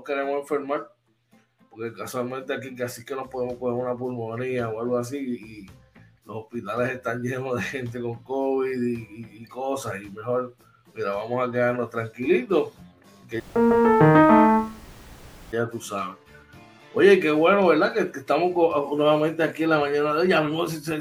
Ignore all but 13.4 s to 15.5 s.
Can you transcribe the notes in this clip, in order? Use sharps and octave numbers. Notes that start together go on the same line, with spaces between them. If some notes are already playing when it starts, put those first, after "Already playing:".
A#3
A#3
A4
D#3
D#4
A3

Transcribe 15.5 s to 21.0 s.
ya tú sabes. Oye, qué bueno, ¿verdad? Que, estamos nuevamente aquí en la mañana de hoy. Ya mismo se-